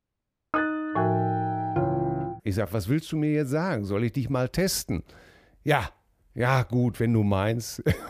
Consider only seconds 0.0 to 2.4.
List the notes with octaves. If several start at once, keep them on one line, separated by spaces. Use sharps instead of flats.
D#4 D#6 F#6 A6
A2 F3 F#4 A#4 E5 G5 G#5
C#2 E3 C#4 F4